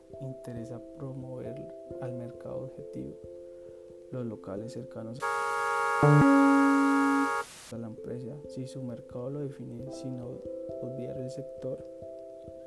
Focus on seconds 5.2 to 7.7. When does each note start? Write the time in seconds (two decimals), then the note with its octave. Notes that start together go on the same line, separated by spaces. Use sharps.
5.22 G#4 A#4 C#5
6.03 D3
6.21 C#4